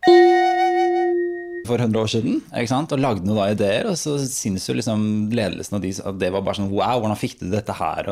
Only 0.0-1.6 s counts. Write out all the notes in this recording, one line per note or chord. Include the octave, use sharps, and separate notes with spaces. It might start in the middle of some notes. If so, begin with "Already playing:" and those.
F4 F#5 A#6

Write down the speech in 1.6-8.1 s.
for 100 år siden. Og lagde noen da ideer, og så syns jo liksom ledelsen av de at det var bare sånn Wow, hvordan fikk du dette her?